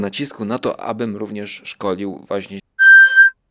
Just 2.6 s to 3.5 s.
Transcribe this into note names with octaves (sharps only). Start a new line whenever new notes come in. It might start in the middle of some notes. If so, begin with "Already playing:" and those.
G6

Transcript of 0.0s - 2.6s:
nacisku na to, abym również szkolił właśnie